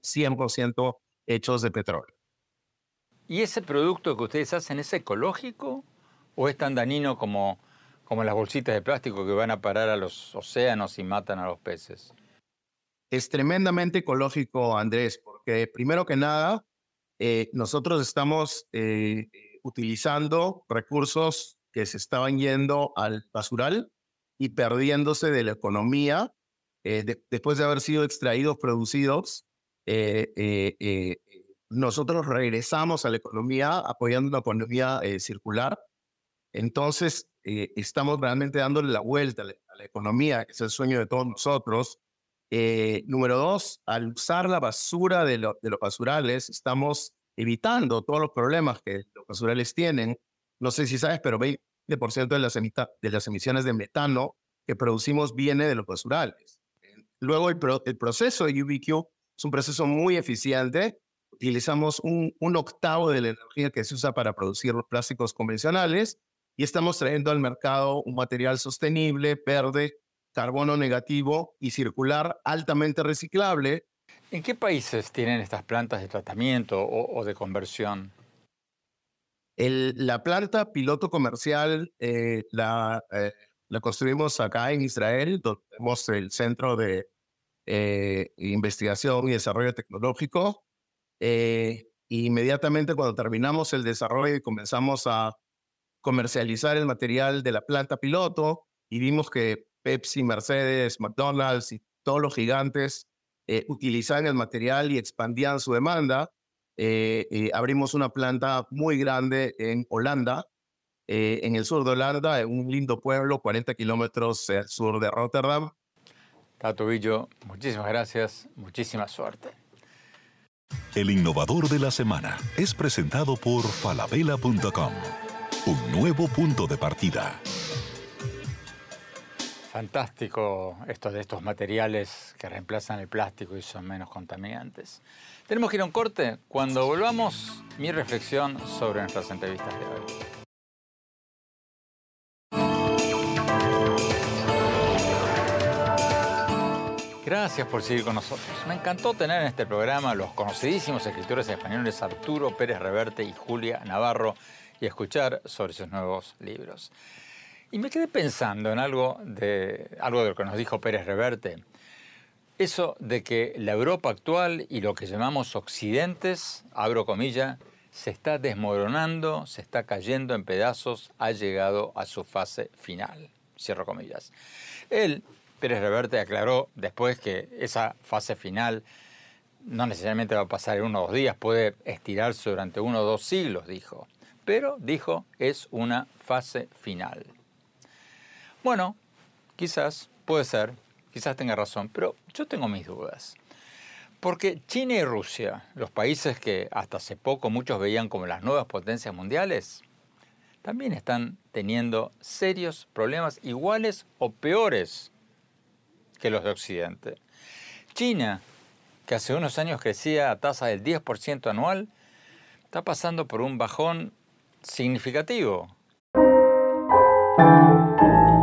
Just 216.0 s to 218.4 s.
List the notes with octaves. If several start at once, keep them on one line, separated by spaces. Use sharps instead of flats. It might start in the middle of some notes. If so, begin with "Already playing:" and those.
C4 D#4 A#5
G#4 C5 G5 A5 B5
D3 E3 G5 A6
A4
A1 D#4 G#5 A5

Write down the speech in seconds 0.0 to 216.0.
100% hechos de petróleo. ¿Y ese producto que ustedes hacen es ecológico o es tan dañino como, como las bolsitas de plástico que van a parar a los océanos y matan a los peces? Es tremendamente ecológico, Andrés, porque primero que nada, eh, nosotros estamos eh, utilizando recursos que se estaban yendo al basural y perdiéndose de la economía eh, después de haber sido extraídos, producidos. nosotros regresamos a la economía apoyando una economía circular. Entonces, estamos realmente dándole la vuelta a la, economía, que es el sueño de todos nosotros. Eh, número dos, al usar la basura de, los basurales, estamos evitando todos los problemas que los basurales tienen. No sé si sabes, pero 20% de las, de las emisiones de metano que producimos viene de los basurales. Luego, el, proceso de UBQ es un proceso muy eficiente. Utilizamos un, un octavo de la energía que se usa para producir los plásticos convencionales y estamos trayendo al mercado un material sostenible, verde, carbono negativo y circular altamente reciclable. ¿En qué países tienen estas plantas de tratamiento o, de conversión? La planta piloto comercial eh, la, eh, la, construimos acá en Israel, donde tenemos el Centro de eh, Investigación y Desarrollo Tecnológico. inmediatamente cuando terminamos el desarrollo y comenzamos a comercializar el material de la planta piloto vimos que Pepsi, Mercedes, McDonald's y todos los gigantes utilizaban el material y expandían su demanda. Eh, eh, abrimos una planta muy grande en Holanda, en el sur de Holanda, en un lindo pueblo, 40 kilómetros al sur de Rotterdam. Tato Villo, muchísimas gracias, muchísima suerte. El innovador de la semana es presentado por falabella.com, un nuevo punto de partida. Fantástico esto de estos materiales que reemplazan el plástico y son menos contaminantes. Tenemos que ir a un corte. Cuando volvamos, mi reflexión sobre nuestras entrevistas de hoy. Gracias por seguir con nosotros. Me encantó tener en este programa los conocidísimos escritores españoles Arturo Pérez Reverte y Julia Navarro y escuchar sobre sus nuevos libros. Y me quedé pensando en algo de, algo de lo que nos dijo Pérez Reverte. Eso de que la Europa actual y lo que llamamos occidentes, abro comillas, se está desmoronando, se está cayendo en pedazos, ha llegado a su fase final. Cierro comillas. Él, Pérez Reverte, aclaró después que esa fase final no necesariamente va a pasar en uno o dos días, puede estirarse durante uno o dos siglos, dijo. Pero, dijo, es una fase final. Bueno, quizás, puede ser, quizás tenga razón, pero yo tengo mis dudas. Porque China y Rusia, los países que hasta hace poco muchos veían como las nuevas potencias mundiales, también están teniendo serios problemas iguales o peores que los de Occidente. China, que hace unos años crecía a tasa del 10% anual, está pasando por un bajón significativo